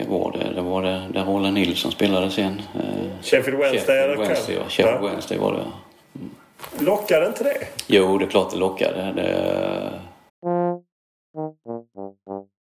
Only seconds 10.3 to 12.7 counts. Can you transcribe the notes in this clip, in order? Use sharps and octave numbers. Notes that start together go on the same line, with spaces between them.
F3
D#3
A#2
G2
G2